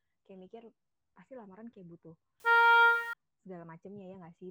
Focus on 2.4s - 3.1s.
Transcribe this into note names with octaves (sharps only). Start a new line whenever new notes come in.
A#4